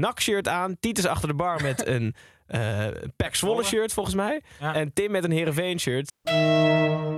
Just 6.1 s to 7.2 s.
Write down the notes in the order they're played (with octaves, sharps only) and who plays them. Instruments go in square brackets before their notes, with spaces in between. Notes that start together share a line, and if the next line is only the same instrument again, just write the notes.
[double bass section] D#3 [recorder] E5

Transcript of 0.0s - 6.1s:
NAC-shirt aan. Titus achter de bar met een eh Pek Zwolle shirt volgens mij. Ja. En Tim met een Heerenveen shirt